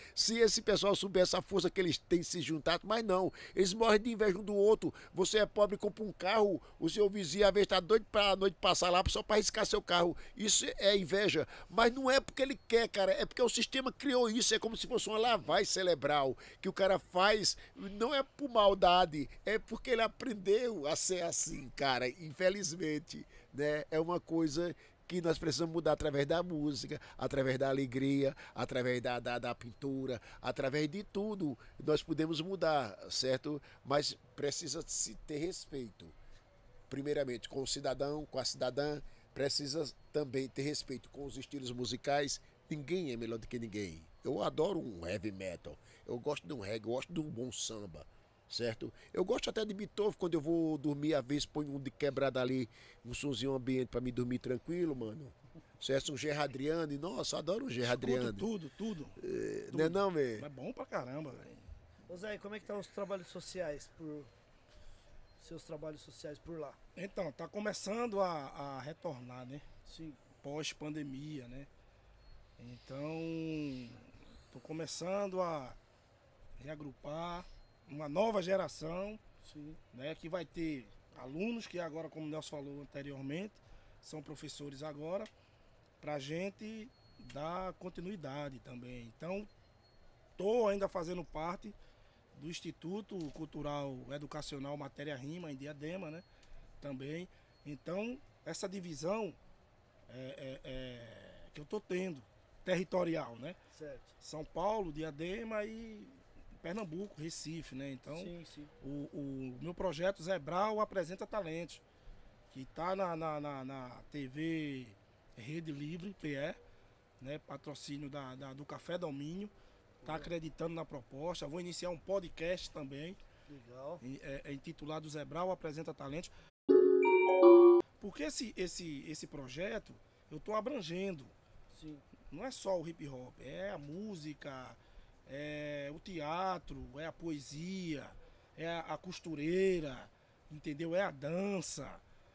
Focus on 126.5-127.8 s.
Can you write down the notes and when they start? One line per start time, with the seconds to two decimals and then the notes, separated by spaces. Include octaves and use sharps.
126.69 C#4 F#4 G#4 A4
127.03 F#4 A#5 D7
127.26 C#5 F#5 G5
127.42 F4 G5 B5 C#6 D6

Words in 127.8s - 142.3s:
porque esse, esse, esse projeto eu estou abrangendo. Sim. Não é só o hip hop, é a música, é o teatro, é a poesia, é a, a costureira, entendeu? É a dança,